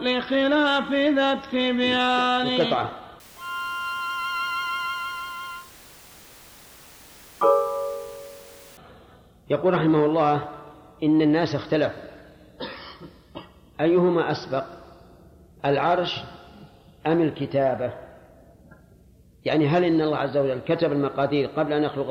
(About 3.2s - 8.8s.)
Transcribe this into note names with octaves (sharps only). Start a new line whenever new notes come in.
C6 F6
G#4 A#4 C#5 G#5 B5 D6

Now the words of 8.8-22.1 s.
يقول رحمه الله إن الناس اختلفوا. أيهما أسبق العرش أم الكتابة؟ يعني هل إن الله عز وجل كتب المقادير قبل أن يخلق